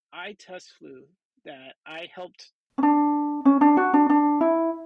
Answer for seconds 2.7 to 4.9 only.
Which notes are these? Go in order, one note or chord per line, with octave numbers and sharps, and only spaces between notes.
C#4
D4
C#4
D4
F#4
D4
D4
E4